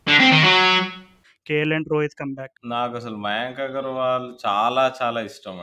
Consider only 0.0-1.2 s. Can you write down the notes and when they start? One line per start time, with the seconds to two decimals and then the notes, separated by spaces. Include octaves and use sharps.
0.08 D3
0.20 C4
0.32 D#3
0.44 F#3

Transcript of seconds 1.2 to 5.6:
KL and Rohit come back. అసలు మయాంక్ అగర్వాల్ చాలా చాలా ఇష్టం.